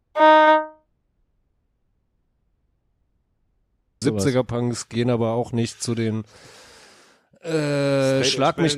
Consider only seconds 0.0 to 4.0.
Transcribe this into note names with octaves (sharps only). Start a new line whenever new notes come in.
D#4